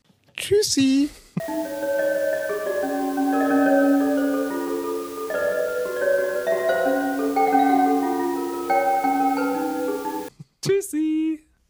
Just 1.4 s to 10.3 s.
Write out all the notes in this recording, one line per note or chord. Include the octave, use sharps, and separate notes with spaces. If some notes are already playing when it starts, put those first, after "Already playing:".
Already playing: E5
D#4
C#5
C#5
C#5 D#5
C#5
C#5 D#5
G#4
F#4 D5
C#4
F#4
C#4
A#4 D5
D#5
C#4 D5
A#4 C#5
C#4
A4 D5
C5
A4
F4
A4
A4
A4
A4
D#5
B4 D5
B4
B4
F#4
D5
F#4 C#5
F#4
D5
B4
E5
F#4
E5
C5 F5
C#4
C5
A4
A4 G5
F#5
C#4
F5
F#4 F#5
A4
F4
F4
A#4
A#4
C#5 G5
A#4
C#4 G5
A#4
B4 G#5
D#4
D#4
G#4
D#4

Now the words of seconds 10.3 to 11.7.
Tschüssi.